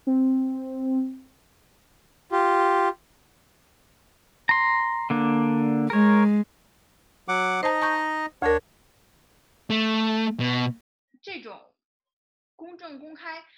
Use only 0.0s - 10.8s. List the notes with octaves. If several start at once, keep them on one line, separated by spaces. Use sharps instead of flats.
C4
F4 G4
A#5 C6
D3 A#3 D4
G#3 A#4 C#5
F#3 F#5 D6
D#4 C5 D#5 A5
A5 C#6 G6
D2 D4 A#4 C#5
A3
B2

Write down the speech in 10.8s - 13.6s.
这种公正公开